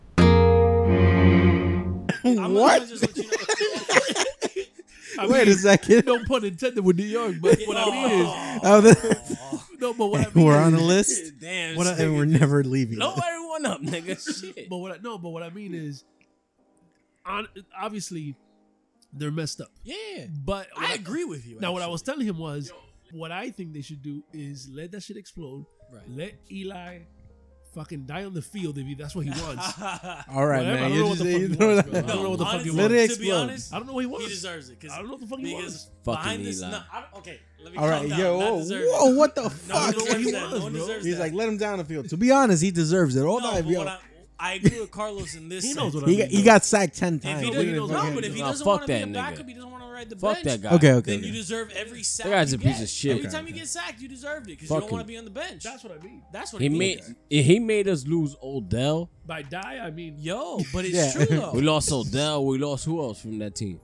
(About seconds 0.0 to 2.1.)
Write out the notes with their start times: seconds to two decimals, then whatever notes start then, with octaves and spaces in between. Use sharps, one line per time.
0.18 F2 A#3 G#4
0.87 F#2 F3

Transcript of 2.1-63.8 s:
I'm gonna What? just let you know. I Wait a mean, second. No pun intended with New York, but what I mean is Oh, the- no. But what I mean we're on is, the list. Damn, What, nigga. and we're never leaving. blow everyone up, nigga. Shit. But what I, no, but what I mean is, on obviously, they're messed up. Yeah, But what I agree with you. Now, what I was telling him was, what I think they should do is let that shit explode. Right. Let Eli fucking die on the field if he, that's what he wants. All right, Whatever, I don't know what the fuck he wants, bro. I don't know what the fuck he honestly, Let it wants. To be explode. honest, I don't know what he wants. he deserves it. 'cause- I don't know what the fuck he because wants. Fucking behind this, Eli. no, I don't, okay. Let me All right, calm down. yo, Not whoa, deserve it. whoa, what the No, fuck? no one He wants. No one deserves He's that. like, let him down the field. To be honest, he deserves it. All no, that, but yo. I, I agree with Carlos in this. He sense. knows what I He, mean. got- he got sacked ten If times. he No, doesn't, he knows no, what he but if he Nah, doesn't fuck want to be that a nigga. backup, he doesn't want to ride the Fuck bench. that guy. Okay, okay. Then you deserve every sack. That guy's you a piece get. of shit. Every Okay, time you okay. get sacked, you deserved it because Fuck you don't want him. to be on the bench. That's what I mean. That's what He he made means. he made us lose Odell. By die, I mean Yo, but it's Yeah. true though. We lost Odell. We lost who else from that team?